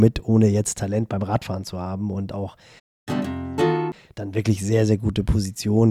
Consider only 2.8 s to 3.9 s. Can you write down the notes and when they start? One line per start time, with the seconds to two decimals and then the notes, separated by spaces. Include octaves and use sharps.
3.08 B2 D3 G3 A3 C4
3.22 F2 C3
3.58 D#3 B3 F4 F#4 A4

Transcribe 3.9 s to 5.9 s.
dann wirklich sehr, sehr gute Position.